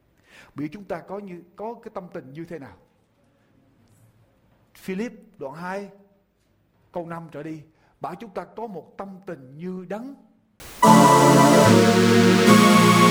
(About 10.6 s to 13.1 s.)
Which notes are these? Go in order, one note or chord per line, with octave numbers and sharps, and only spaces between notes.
C#3 F3 A3 D4 B5
A2 F#3 A#3
A#2 F3 G#3 C#6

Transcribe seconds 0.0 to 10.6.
Vì chúng ta có như, có cái tâm tình như thế nào? Philip, đoạn 2 câu 5 trở đi bảo chúng ta có một tâm tình như đấng